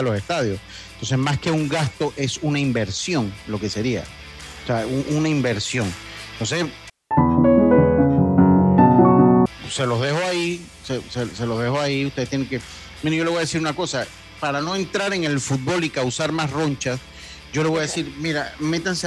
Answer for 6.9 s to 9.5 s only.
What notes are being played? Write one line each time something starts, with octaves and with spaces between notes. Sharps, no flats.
A5
E2 B5
E2
C#5
G#3
B4
E2
C#3
F#2
F#2
C#3
B2 A5
F#3
C#6
B2